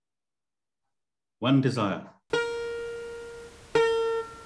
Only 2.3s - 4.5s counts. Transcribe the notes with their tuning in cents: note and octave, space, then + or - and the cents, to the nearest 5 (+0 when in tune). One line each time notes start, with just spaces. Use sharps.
A#4 +10
A#4 -40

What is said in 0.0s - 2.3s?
One desire,